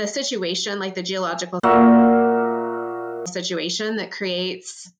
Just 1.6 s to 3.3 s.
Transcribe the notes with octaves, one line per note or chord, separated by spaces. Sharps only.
A#2 A#3 F#4 E5